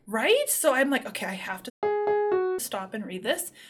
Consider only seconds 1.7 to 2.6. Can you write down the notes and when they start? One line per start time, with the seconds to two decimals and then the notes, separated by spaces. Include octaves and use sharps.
1.83 G#4
2.07 G#4
2.32 F#4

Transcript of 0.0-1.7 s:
right so i'm like okay i have to